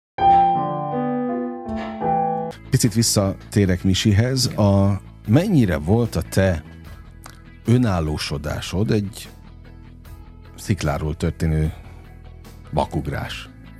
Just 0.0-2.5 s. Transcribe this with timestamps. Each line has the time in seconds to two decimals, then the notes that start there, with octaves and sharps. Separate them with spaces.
0.18 F3 G5
0.55 D3
0.91 B3
1.28 F4
1.65 A3
2.01 E3 G5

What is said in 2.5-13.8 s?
Picit visszatérek Misihez. A, mennyire volt a te önállósodásod egy szikláról történő bakugrás?